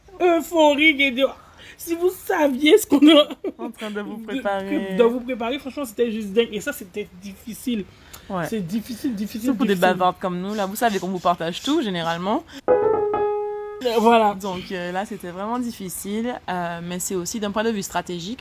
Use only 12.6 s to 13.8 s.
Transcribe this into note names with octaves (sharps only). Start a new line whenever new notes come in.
G#4 B4
A4
G#4
G#4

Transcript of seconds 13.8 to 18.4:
Voilà. Donc euh, là, c'était vraiment difficile, euh, mais c'est aussi d'un point de vue stratégique,